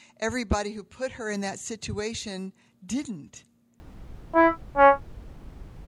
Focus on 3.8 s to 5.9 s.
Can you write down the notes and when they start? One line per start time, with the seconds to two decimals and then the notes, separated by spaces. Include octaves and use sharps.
4.35 E4
4.77 C#4